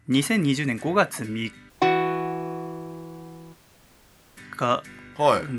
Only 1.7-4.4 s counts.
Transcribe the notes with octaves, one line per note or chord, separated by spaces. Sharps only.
E3 F#4 F#5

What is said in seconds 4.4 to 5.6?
日はい。うん。